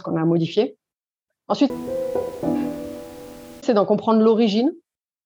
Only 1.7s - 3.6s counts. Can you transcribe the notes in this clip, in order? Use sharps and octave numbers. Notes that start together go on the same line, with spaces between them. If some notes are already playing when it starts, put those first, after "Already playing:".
Already playing: E3 B3 E4 B4
C5
B4
E3 B3 D4 D5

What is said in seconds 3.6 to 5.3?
c'est d'en comprendre l'origine.